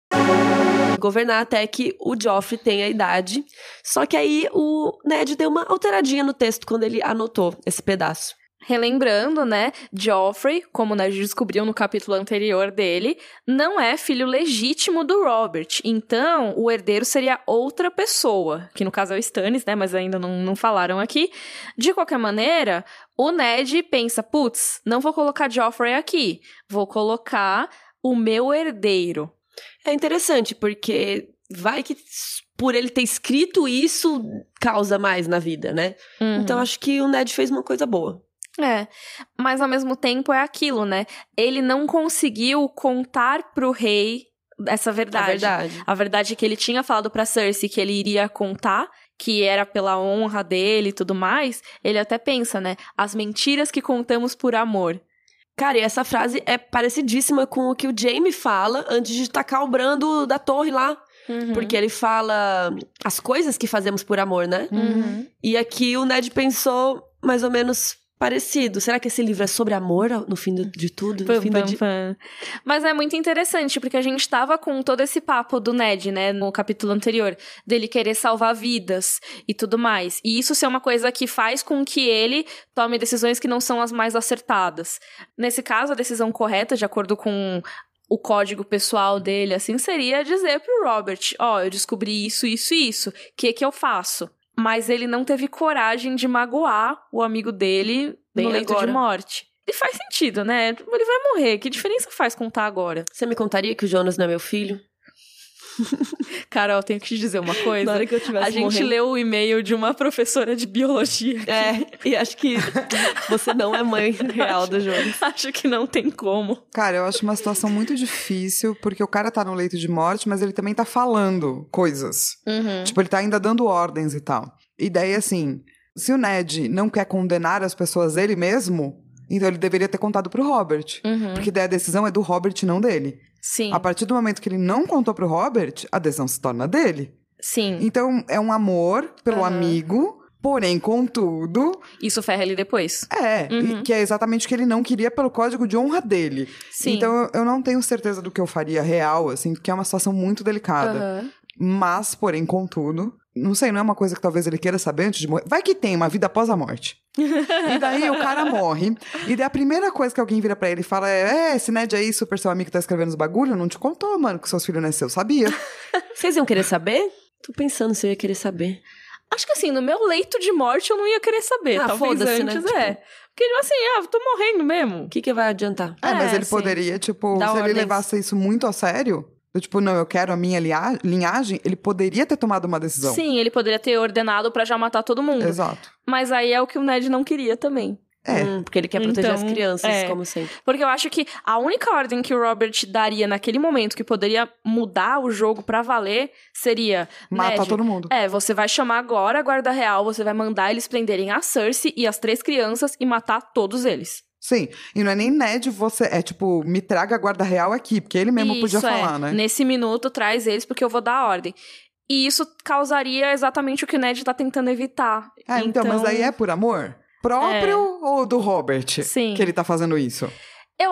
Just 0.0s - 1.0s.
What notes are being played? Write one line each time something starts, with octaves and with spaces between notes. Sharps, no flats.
A2 G3 C#4 F#4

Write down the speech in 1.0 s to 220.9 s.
governar até que o Joffrey tenha idade. Só que aí o Ned deu uma alteradinha no texto quando ele anotou esse pedaço. Relembrando, né, Joffrey, como nós descobriu no capítulo anterior dele, não é filho legítimo do Robert. Então, o herdeiro seria outra pessoa, que no caso é o Stannis, né, mas ainda não, não falaram aqui. De qualquer maneira, o Ned pensa, putz, não vou colocar Joffrey aqui, vou colocar o meu herdeiro. É interessante, porque vai que por ele ter escrito isso causa mais na vida, né? Uhum. Então acho que o Ned fez uma coisa boa. É, mas ao mesmo tempo é aquilo, né? Ele não conseguiu contar pro rei essa verdade. A verdade. A verdade é que ele tinha falado pra Cersei que ele iria contar, que era pela honra dele e tudo mais. Ele até pensa, né? As mentiras que contamos por amor. Cara, e essa frase é parecidíssima com o que o Jamie fala antes de tacar o brando da torre lá. Uhum. Porque ele fala as coisas que fazemos por amor, né? Uhum. E aqui o Ned pensou mais ou menos parecido. Será que esse livro é sobre amor no fim do- de tudo? No Pam, fim do pam, di- pam. Mas é muito interessante, porque a gente tava com todo esse papo do Ned, né, no capítulo anterior, dele querer salvar vidas e tudo mais. E isso ser uma coisa que faz com que ele tome decisões que não são as mais acertadas. Nesse caso, a decisão correta, de acordo com o código pessoal dele, assim, seria dizer pro Robert, ó, eu descobri isso, isso e isso, o que que eu faço? Mas ele não teve coragem de magoar o amigo dele Bem no leito agora. de morte. E faz sentido, né? Ele vai morrer. Que diferença faz contar agora? Você me contaria que o Jonas não é meu filho? Carol, tenho que te dizer uma Na coisa. hora que eu tivesse A gente morrendo. leu o e-mail de uma professora de biologia. É, e acho que você não é mãe real do Jonas. Acho que não tem como. Cara, eu acho uma situação muito difícil, porque o cara tá no leito de morte, mas ele também tá falando coisas. Tipo, ele tá ainda dando ordens e tal. E daí, assim, se o Ned não quer condenar as pessoas ele mesmo, então ele deveria ter contado pro Robert. Uhum. Porque daí a decisão é do Robert, não dele. Sim, A partir do momento que ele não contou pro Robert, a decisão se torna dele. sim. Então, é um amor pelo Aham. amigo, porém, contudo, Isso ferra ele depois. é, Uhum. que é exatamente o que ele não queria pelo código de honra dele. Sim. Então eu, não tenho certeza do que eu faria real, assim, porque é uma situação muito delicada. Aham. Mas, porém, contudo, não sei, não é uma coisa que talvez ele queira saber antes de morrer. Vai que tem uma vida após a morte. e daí o cara morre. E daí a primeira coisa que alguém vira pra ele e fala é: É, esse Ned aí, super seu amigo que tá escrevendo os bagulho, não te contou, mano, que seus filhos nasceu, sabia? Vocês iam querer saber? Tô pensando se eu ia querer saber. Acho que assim, no meu leito de morte eu não ia querer saber. Ah, Talvez foda-se, né? antes, é. Porque, tipo assim, ah, tô morrendo mesmo. O que, que vai adiantar? É, mas É, ele sim. poderia, tipo, Dá se ele levasse isso muito a sério, do tipo, não, eu quero a minha linhagem, ele poderia ter tomado uma decisão. Sim, ele poderia ter ordenado pra já matar todo mundo. Exato. Mas aí é o que o Ned não queria também. É. Hum, porque ele quer proteger Então, as crianças, é. como sempre. Porque eu acho que a única ordem que o Robert daria naquele momento que poderia mudar o jogo pra valer seria. Matar todo mundo. É, você vai chamar agora a guarda real, você vai mandar eles prenderem a Cersei e as três crianças e matar todos eles. Sim. E não é nem Ned, você. É tipo, me traga a guarda real aqui, porque ele mesmo podia Isso, é. falar, né? Nesse minuto, traz eles porque eu vou dar a ordem. E isso causaria exatamente o que o Ned tá tentando evitar. Ah, então, mas aí é por amor? Próprio ou do Robert? Sim. Que ele tá fazendo isso? Eu